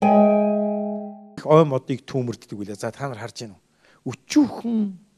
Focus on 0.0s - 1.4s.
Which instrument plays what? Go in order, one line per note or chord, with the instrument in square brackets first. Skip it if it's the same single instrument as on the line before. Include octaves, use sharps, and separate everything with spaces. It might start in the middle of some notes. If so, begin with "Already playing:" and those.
[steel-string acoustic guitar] G#3 E5 G5 G#5